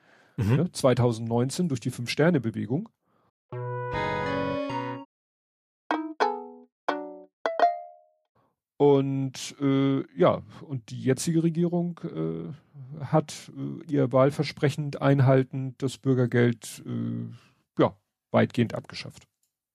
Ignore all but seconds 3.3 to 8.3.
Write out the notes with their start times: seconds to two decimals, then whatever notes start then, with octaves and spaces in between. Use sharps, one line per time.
3.52 B2 B4
3.93 F#1 A2 D#4 G#4
4.26 C#4 D5
4.70 B2 B4 A#5
5.91 D#4 E4
6.20 B3 G#4 A4
6.88 F#3 D4
7.46 E5
7.59 D#5 F5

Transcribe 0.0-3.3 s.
mhm. ja, 2019 durch die Fünf-Sterne-Bewegung.